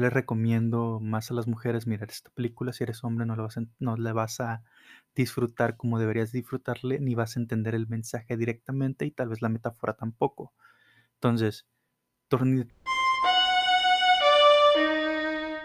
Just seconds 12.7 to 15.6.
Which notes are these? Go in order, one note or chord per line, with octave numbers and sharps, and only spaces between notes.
C6
F#5
D5
D#4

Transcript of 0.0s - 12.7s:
les recomiendo más a las mujeres mirar esta película. Si eres hombre no la vas a, disfrutar como deberías disfrutarle, ni vas a entender el mensaje directamente y tal vez la metáfora tampoco. Entonces, Turning